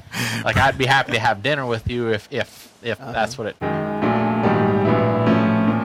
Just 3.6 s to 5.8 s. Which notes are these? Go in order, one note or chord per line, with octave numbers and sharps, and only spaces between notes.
F#2 D#3 G#3
A#1 A#2 F#3 A3
A#1 G#2 D#3 G3
A#1 A2 F#3 B3 E4
A2 F3 A3 C#4
A#2 F3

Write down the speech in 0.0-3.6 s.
like, I'd be happy to have dinner with you if if if that's what it